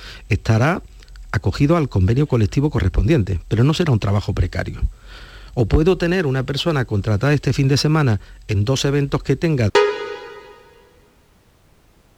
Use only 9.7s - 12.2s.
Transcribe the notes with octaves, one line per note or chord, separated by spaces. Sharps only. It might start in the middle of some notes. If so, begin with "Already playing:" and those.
G#4 A#4 B4